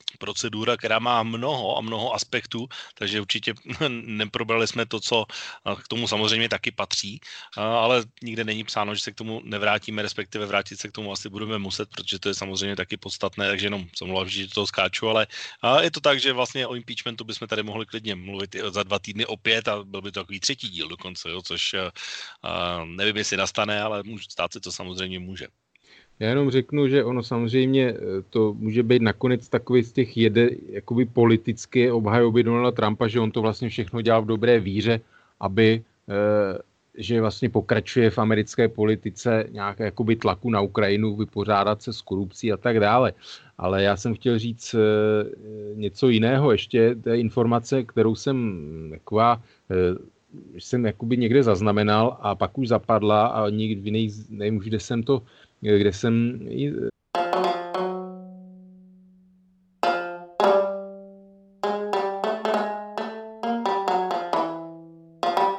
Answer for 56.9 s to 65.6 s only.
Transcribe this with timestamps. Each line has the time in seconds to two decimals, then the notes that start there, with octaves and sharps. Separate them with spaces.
57.15 F3
57.33 F#3
57.44 F3
57.74 F#3
59.83 F3
60.40 G#3
60.44 G3
61.63 G#3
61.93 G3
62.24 A3
62.45 A3
62.54 G#3
62.97 A3
63.43 A#3
63.66 G3
63.88 F#3
64.11 F3
64.33 E3
65.23 F3
65.37 G3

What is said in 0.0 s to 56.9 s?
procedura, která má mnoho a mnoho aspektů, takže určitě neprobrali jsme to, co k tomu samozřejmě taky patří, ale nikde není psáno, že se k tomu nevrátíme, respektive vrátit se k tomu asi budeme muset, protože to je samozřejmě taky podstatné, takže jenom jsem že to skáču, ale je to tak, že vlastně o impeachmentu bychom tady mohli klidně mluvit za dva týdny opět a byl by to takový třetí díl dokonce, jo, což nevím, jestli nastane, ale stát se to samozřejmě může. Já jenom řeknu, že ono samozřejmě eh, to může být nakonec takový z těch jede, jakoby politické obhajoby Donalda Trumpa, že on to vlastně všechno dělal v dobré víře, aby že vlastně pokračuje v americké politice nějaké jakoby tlaku na Ukrajinu, vypořádat se s korupcí a tak dále. Ale já jsem chtěl říct něco jiného, ještě té informace, kterou jsem taková, jsem jakoby někde zaznamenal a pak už zapadla a nikdy nevím už, kde jsem to kde jsem eh,